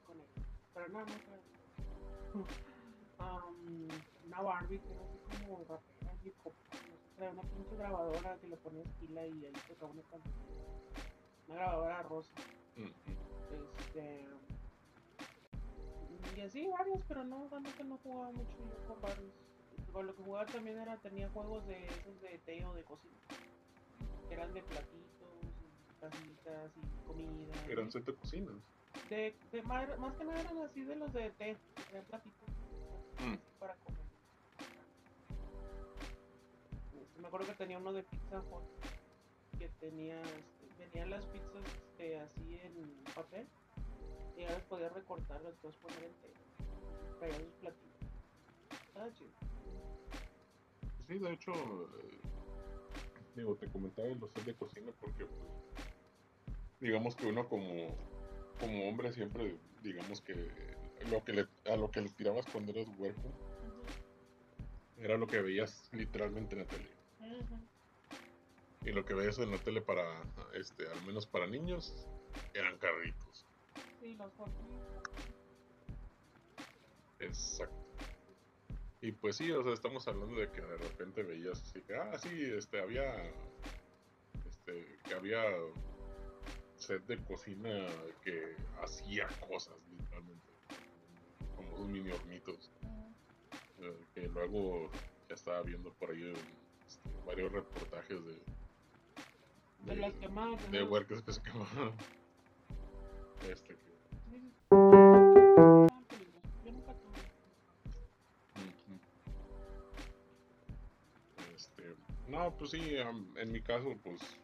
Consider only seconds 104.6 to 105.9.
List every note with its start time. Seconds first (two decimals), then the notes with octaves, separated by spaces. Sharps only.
104.72 G3
104.92 G3
105.14 G4
105.36 G4
105.57 E3